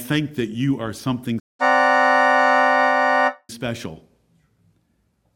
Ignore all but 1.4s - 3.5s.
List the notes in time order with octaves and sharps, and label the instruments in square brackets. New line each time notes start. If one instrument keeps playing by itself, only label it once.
[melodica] C4 D5 F#5 A#5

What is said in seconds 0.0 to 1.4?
think that you are something